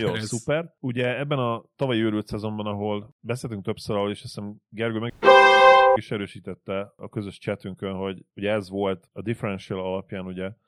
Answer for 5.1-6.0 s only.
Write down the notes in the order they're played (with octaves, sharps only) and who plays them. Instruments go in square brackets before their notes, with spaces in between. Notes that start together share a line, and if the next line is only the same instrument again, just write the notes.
[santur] G4 B4 [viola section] C5